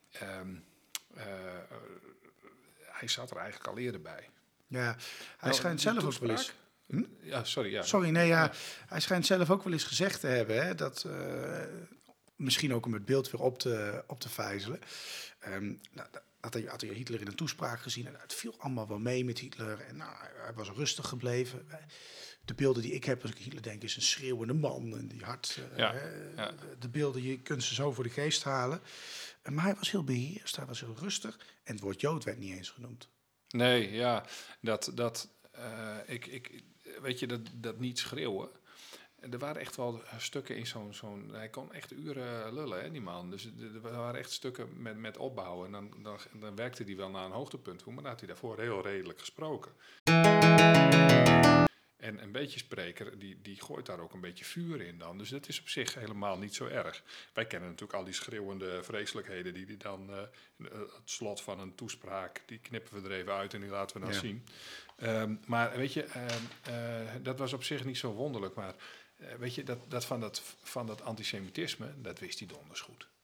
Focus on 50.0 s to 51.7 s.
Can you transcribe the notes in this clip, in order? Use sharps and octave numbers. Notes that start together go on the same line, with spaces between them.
E3
G#3
E3
E3
C#3
E3
B2
E2
D4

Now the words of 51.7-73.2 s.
En een beetje spreker, die, die gooit daar ook een beetje vuur in dan. Dus dat is op zich helemaal niet zo erg. Wij kennen natuurlijk al die schreeuwende vreselijkheden... die hij dan, uh, het slot van een toespraak... die knippen we er even uit en die laten we dan ja. zien. Um, maar weet je, uh, dat was op zich niet zo wonderlijk. Maar weet je, dat, dat, van dat van dat antisemitisme, dat wist hij donders goed.